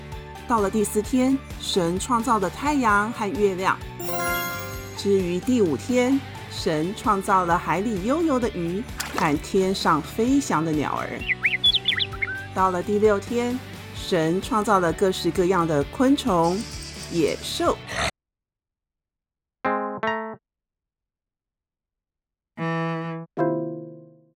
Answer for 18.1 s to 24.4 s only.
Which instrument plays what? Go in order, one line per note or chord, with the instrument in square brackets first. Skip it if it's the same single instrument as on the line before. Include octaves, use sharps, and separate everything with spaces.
[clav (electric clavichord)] G#3 C4
A3 A#5
[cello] E3
[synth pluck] C3 D#3 A#3 E4 F4 C5